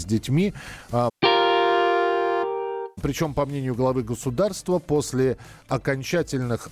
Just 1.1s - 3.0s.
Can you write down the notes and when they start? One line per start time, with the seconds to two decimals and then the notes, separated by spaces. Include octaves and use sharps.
1.24 F4 G4 A#4